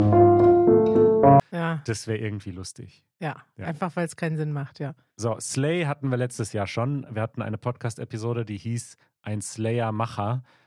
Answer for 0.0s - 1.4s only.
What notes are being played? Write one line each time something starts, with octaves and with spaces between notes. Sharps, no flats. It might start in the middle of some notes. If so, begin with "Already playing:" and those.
Already playing: G#2
F4
F4
A3
A3
C#3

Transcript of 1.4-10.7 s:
ja, Das wäre irgendwie lustig. ja, Ja. einfach weil es keinen Sinn macht, ja. So, Slay hatten wir letztes Jahr schon. Wir hatten eine Podcast-Episode, die hieß Ein Slayer-Macher.